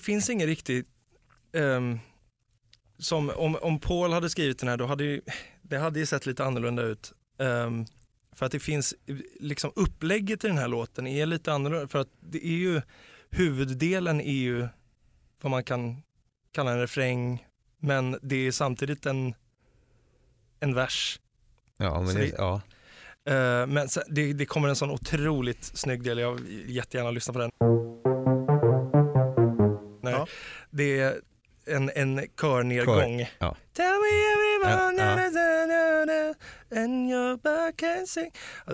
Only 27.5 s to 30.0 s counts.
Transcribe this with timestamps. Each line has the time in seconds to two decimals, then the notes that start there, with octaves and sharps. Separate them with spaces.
27.61 A#2
28.05 C3
28.26 C3
28.48 D3
28.63 A#2
28.71 C3
28.94 D3
29.15 C3
29.37 A#2
29.59 G#2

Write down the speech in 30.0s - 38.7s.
När Ja. Det är en, en körnedgång. ja. Tell me everyone Ja, ja. na, na, na, na, and your back can sing. Ja,